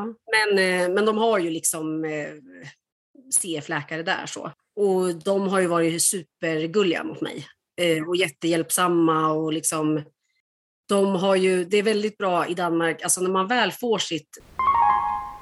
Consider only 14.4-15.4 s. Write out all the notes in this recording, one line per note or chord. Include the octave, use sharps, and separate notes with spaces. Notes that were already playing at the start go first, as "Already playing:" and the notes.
C6
C#6
A#5
G#5
C6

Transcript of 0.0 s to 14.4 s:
Men, eh, men de har ju liksom eh, CF-läkare där så. Och de har ju varit supergulliga mot mig. Eh, och jättehjälpsamma och liksom de har ju, det är väldigt bra i Danmark, alltså när man väl får sitt